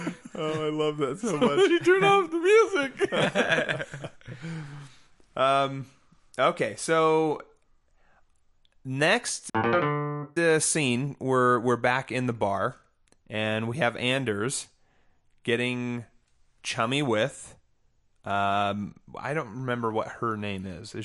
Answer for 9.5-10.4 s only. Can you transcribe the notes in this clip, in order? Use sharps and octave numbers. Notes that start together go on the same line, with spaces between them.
A2
A#2
F3
D3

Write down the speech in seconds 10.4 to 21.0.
uh, scene, we're we're back in the bar, and we have Anders getting chummy with. Um, I don't remember what her name is. Is